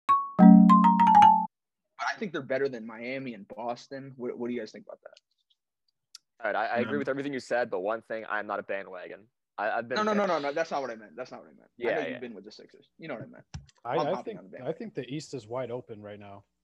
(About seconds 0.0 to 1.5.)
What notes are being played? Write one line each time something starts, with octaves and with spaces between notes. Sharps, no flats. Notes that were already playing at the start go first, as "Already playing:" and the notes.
C#6
F#3 A3 C#4
C6
A#5
A#5
A5
G#5
A5